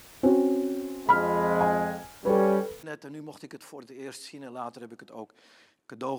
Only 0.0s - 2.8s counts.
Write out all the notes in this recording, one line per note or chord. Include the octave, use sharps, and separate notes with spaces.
C4 C#4 F#4
F2 G#3 B5 F6
G#5
G3 C#4 A4 B4